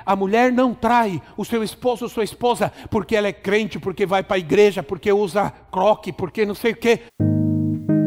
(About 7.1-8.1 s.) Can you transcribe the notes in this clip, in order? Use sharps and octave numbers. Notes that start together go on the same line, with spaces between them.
G#2 D#3 A#3 D#4
D#3 G#3 D#4